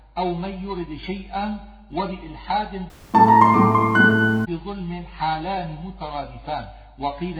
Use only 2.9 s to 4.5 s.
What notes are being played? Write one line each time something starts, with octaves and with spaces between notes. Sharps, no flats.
A2 A3 A5
A#5
C6
A2 A3 D6
C6
A2 A3 F#6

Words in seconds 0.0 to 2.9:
أو من يرد شيئا وبإلحاد